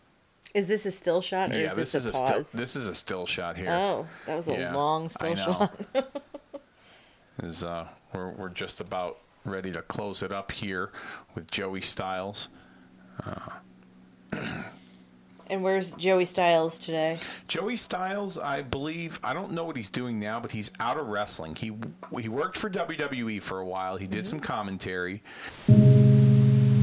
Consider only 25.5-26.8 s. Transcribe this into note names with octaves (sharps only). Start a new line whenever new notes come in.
A2 C3 G#3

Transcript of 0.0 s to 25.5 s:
Is this a still shot or yeah is this this, is a a still pause? this is a still shot here. oh, that was a Yeah, long still shot. is uh, we're we're just about ready to close it up here with Joey Styles. And where's Joey Styles today? Joey Styles, I believe, I don't know what he's doing now, but he's out of wrestling. He he worked for WWE for a while. He did some commentary,